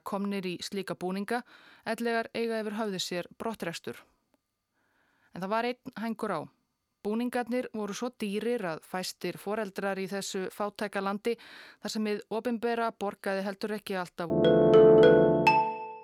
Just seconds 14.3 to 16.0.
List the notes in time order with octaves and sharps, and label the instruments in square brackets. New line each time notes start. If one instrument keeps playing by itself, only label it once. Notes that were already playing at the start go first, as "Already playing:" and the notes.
Already playing: [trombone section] E2 D3 F3 A3
[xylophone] B4
A4
A4
B4
A5